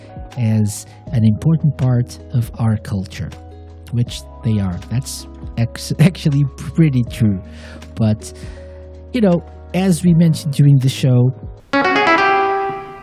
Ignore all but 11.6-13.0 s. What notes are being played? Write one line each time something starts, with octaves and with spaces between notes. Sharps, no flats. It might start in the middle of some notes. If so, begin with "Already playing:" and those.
C#4
F#4
G#4
E4
G4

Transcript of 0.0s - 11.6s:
as an important part of our culture, which they are. That's actually pretty true. But, you know, as we mentioned during the show,